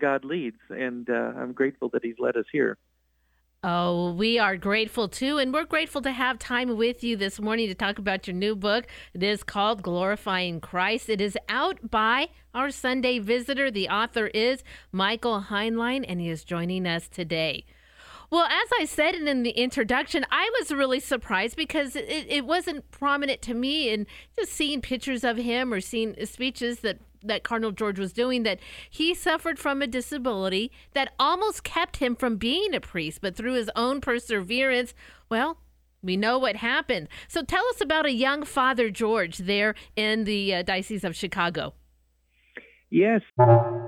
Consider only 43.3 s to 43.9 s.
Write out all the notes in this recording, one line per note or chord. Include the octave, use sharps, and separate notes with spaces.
B2
A#2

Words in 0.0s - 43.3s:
God leads. And uh, I'm grateful that He's led us here. Oh, we are grateful too. And we're grateful to have time with you this morning to talk about your new book. It is called Glorifying Christ. It is out by our Sunday visitor. The author is Michael Heinlein, and he is joining us today. Well, as I said in the introduction, I was really surprised because it, it wasn't prominent to me and just seeing pictures of him or seeing speeches that that Cardinal George was doing that he suffered from a disability that almost kept him from being a priest, but through his own perseverance, well, we know what happened. So tell us about a young Father George there in the uh, Diocese of Chicago. Yes,